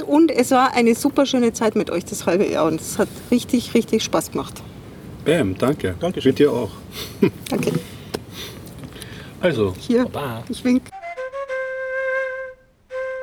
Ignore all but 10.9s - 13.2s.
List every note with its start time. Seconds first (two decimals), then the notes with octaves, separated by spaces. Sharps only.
10.92 G5
11.01 F5
11.17 C5
11.32 C#5
11.48 C5
12.91 C5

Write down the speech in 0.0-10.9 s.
und es war eine super schöne Zeit mit euch das halbe Jahr und es hat richtig, richtig Spaß gemacht. Bam, danke. Dankeschön. Mit dir auch. Danke. Also, Hier, Baba. ich wink.